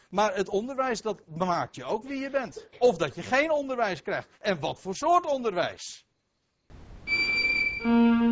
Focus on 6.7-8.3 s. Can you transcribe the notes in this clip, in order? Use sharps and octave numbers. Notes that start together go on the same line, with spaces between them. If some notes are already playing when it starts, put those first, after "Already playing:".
D7
A#3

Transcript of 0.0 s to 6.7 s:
Maar het onderwijs, dat maakt je ook wie je bent. Of dat je geen onderwijs krijgt. En wat voor soort onderwijs?